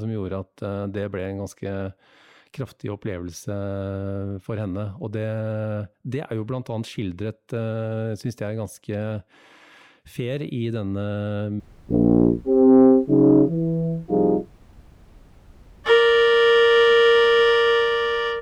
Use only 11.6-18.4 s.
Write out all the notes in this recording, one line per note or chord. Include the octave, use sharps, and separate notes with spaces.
A#1
C4 G4
C#3 F#3 D#4
E3
C2 F3 G3 D#4 F4 G#4
A#4 D5